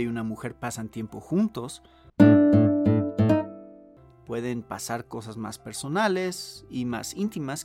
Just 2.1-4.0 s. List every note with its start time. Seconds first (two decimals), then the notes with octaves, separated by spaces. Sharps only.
2.20 A2 D4
2.53 A2
2.86 A2
3.18 A2
3.29 D#4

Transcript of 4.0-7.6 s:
pueden pasar cosas más personales y más íntimas